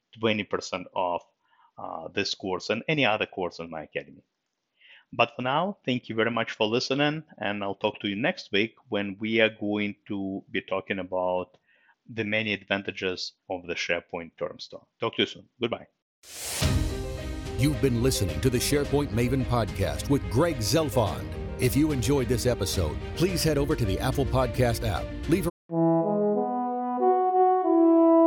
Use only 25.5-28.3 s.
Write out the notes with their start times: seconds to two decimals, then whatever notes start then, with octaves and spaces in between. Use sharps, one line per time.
25.72 E3
26.03 G#3
26.35 B3
27.00 F#4
27.33 F#4
27.65 E4